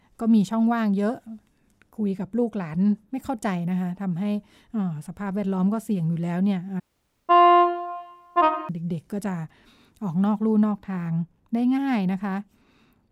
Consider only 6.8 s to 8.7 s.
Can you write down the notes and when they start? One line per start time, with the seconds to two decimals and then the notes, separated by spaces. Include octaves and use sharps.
7.30 F4
8.37 F4
8.42 D#4